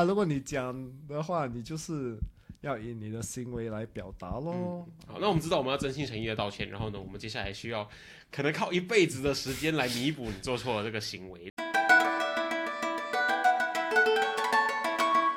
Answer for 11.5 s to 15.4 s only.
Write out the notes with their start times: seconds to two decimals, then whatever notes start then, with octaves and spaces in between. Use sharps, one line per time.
11.58 E4
11.74 E4 G5
11.89 E4 F#5
12.00 E5
12.05 D5
12.20 D5 E5
12.37 E4
12.51 E4
12.66 D5
12.82 E4
12.98 D5
13.13 B4 F#5
13.28 E4 G5
13.44 E4 F#5
13.60 E4 F#5
13.75 E4 E5
13.91 A4 F#5
14.06 A4
14.16 G5
14.22 C#5
14.37 C#5 A5
14.44 B5
14.53 C#5 A5
14.69 C#5
14.84 E4
14.99 E4 C#6
15.15 E4